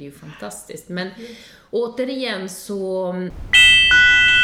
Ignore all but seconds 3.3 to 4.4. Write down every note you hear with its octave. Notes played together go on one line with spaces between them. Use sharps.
B6 E7 G7
F#6
G7